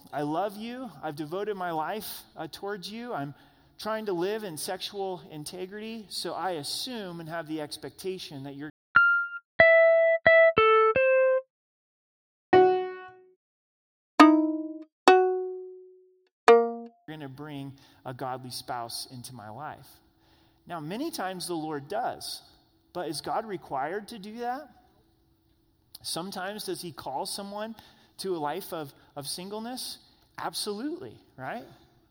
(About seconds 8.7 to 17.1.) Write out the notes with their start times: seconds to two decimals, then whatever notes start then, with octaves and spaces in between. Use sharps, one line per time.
8.96 F6
9.60 E5
10.27 E5
10.58 A4
10.96 C5
12.53 F#4
14.20 D#4 E4
15.08 F#4
16.48 A#3